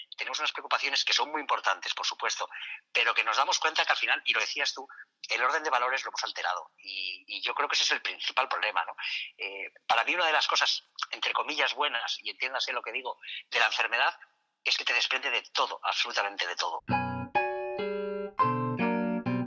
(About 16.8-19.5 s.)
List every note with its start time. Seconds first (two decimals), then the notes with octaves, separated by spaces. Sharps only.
16.89 B1 F#2 C#4 B4 G#5
17.35 F#4 D5 G#5
17.79 G3 G#4
18.39 B2 D3 A4 C5 C6
18.79 F#3 A#3 D4 F4 A#4 D5
19.26 B1 B2 G3 C4